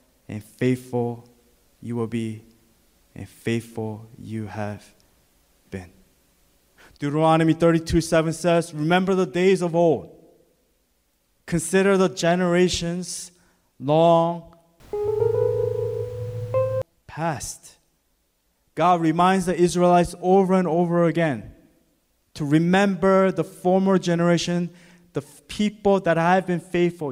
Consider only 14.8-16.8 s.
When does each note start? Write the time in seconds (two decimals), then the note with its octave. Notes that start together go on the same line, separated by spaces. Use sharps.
14.93 G#4
15.08 A4
15.20 A#4
15.34 B4
16.54 C5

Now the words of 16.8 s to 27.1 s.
past. God reminds the Israelites over and over again to remember the former generation, the people that I have been faithful,